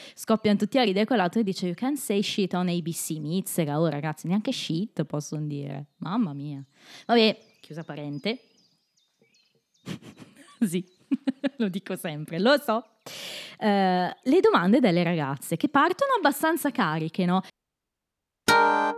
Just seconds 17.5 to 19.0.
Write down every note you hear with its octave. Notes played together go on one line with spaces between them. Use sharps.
G#3 D4 A#4 G5